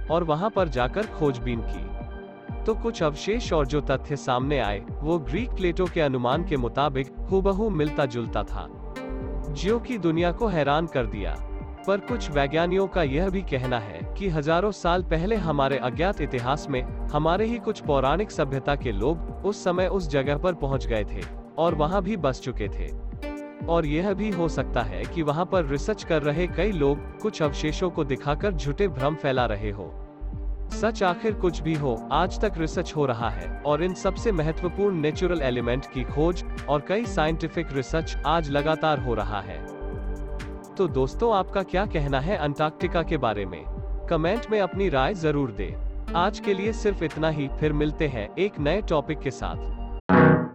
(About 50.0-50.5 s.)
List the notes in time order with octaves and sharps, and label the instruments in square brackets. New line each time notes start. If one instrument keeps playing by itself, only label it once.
[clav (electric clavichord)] F#2
B2
D#3